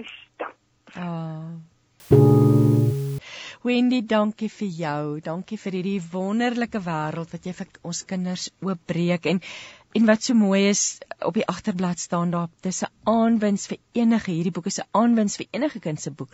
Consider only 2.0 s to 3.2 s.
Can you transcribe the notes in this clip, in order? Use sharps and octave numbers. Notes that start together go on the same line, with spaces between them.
D2 A#2 C#3 G#4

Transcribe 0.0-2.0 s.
stap. Oh.